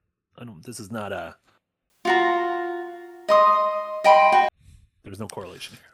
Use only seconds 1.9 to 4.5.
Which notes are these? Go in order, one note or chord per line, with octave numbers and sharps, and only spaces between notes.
F4 F#4 A#5
D#5 C6 D#6
D#5 G5 B5 C6
F#4 G5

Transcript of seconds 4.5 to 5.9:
There's no correlation here.